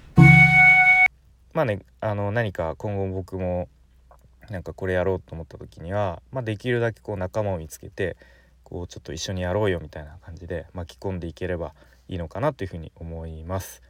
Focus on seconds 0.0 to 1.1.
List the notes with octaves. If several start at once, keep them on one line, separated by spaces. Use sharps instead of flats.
C#2 C#3 E3 F#5